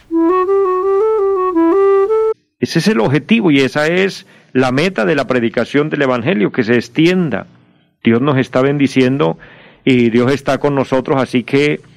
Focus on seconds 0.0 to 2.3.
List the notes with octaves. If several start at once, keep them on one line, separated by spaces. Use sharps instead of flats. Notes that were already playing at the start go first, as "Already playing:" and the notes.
E4
F#4
G4
F#4
G4
A4
G4
F#4
E4
G4
A4